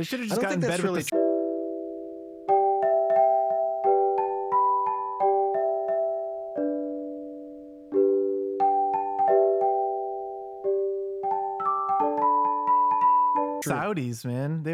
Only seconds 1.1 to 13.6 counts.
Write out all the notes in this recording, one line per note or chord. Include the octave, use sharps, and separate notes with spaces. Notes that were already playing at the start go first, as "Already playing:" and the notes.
E4 G4 B4 D5 E5
G4 D5 G5
E5
E5
G5
E5
G4 B4 D5 G5
A5
B5
A5
G4 D5 G5
E5
E5
D4 B4 D5
D4 G4 B4
G5
A5
G5
G4 B4 D5 E5
G5
G4 D5
G5
A5
E6
D6
G5
D4 A4 D5 A5
A5
B5
A5
B5
A5
B5
D4 B4 D5 A5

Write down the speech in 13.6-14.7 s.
true. Saudis, man. They